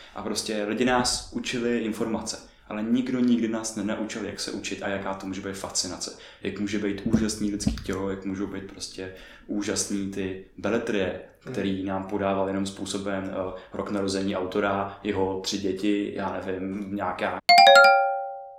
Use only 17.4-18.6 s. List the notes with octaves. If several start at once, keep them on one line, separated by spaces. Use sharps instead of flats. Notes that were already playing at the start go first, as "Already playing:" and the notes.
F5
G5
C#5
F6
G5